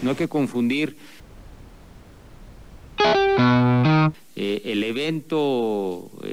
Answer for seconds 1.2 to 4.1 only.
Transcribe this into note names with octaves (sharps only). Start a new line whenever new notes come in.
G#4 E5
G4
B2 B3
D#3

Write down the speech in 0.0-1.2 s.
No hay que confundir